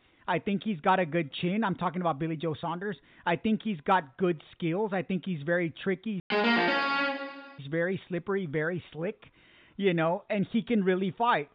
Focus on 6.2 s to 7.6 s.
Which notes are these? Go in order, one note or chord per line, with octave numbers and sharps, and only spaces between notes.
G#3
A#3
F3
C#4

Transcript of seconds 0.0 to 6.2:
I think he's got a good chin. I'm talking about Billy Joe Saunders. I think he's got good skills. I think he's very tricky.